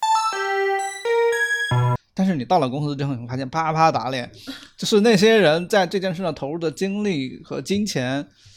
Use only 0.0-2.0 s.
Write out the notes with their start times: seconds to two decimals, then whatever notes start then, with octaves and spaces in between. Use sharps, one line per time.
0.02 A5
0.15 E6
0.33 G4
0.79 B6
1.05 A#4
1.32 G#6
1.71 B2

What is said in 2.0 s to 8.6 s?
但是你到了公司之后，你会发现啪啪打脸，就是那些人在这件事上投入的精力和金钱，